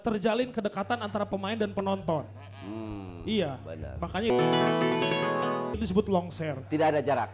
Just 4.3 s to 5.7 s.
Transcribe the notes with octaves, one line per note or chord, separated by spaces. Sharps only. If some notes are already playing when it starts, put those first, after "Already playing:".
Already playing: B2 A3
E3 A4
B4
A3
A4
B2 A4
B4
A3 C#5
C#5
G#3
B3